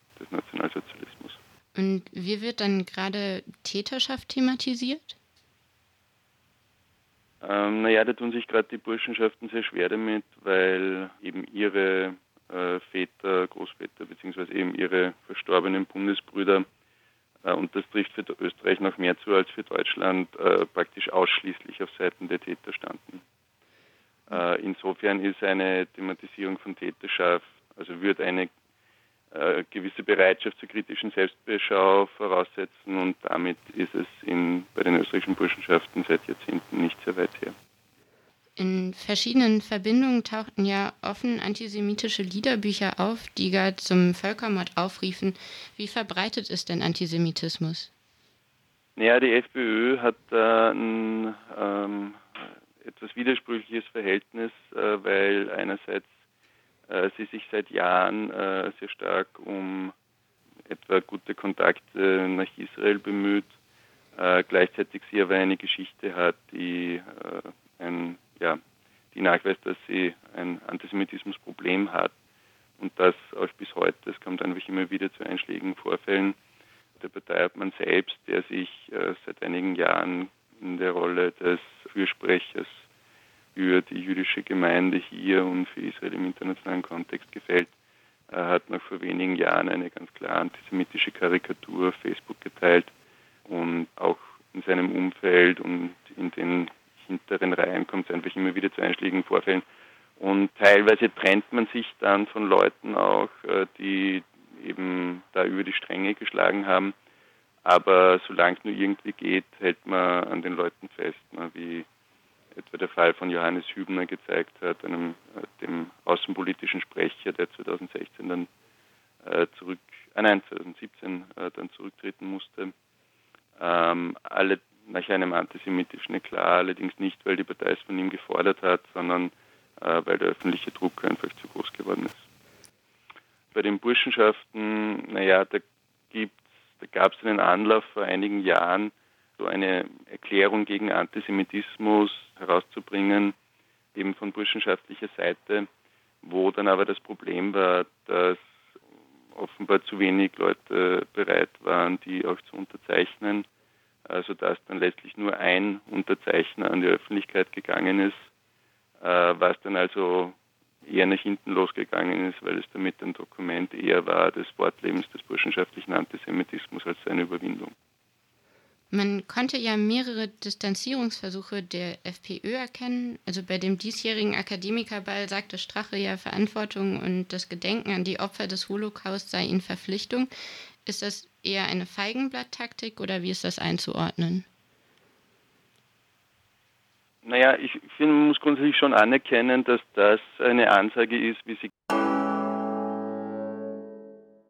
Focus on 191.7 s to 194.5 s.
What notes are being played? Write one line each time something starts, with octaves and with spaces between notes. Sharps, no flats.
A2 E3 G#3 C#4 G4